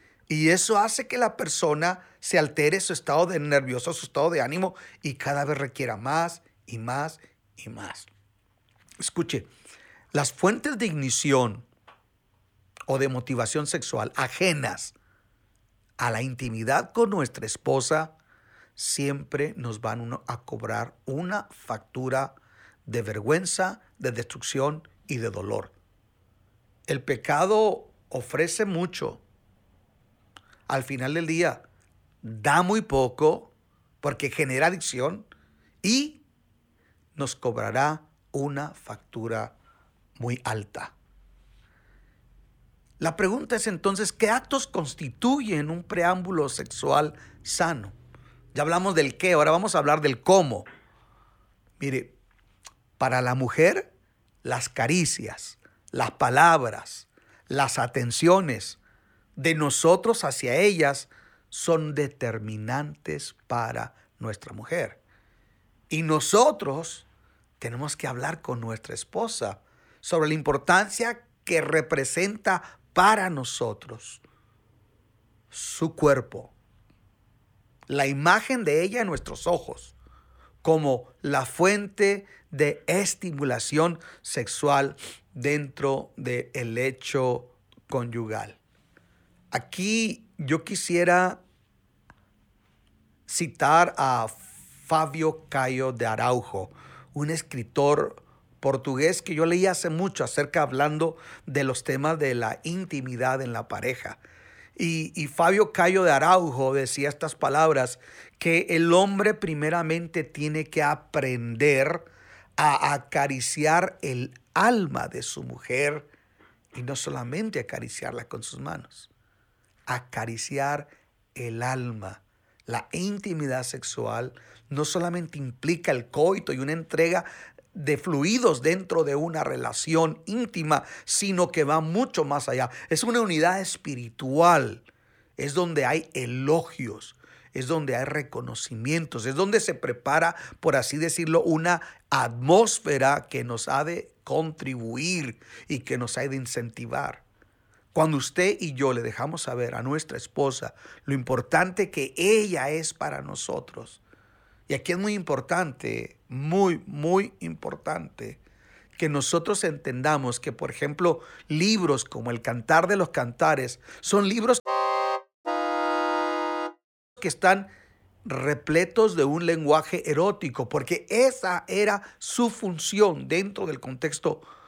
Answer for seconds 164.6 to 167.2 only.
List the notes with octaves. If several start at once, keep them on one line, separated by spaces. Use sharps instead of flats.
G4 C5 C#5 D#5 A#5 C6
D#4 F4 B4 F5 G#5 A#5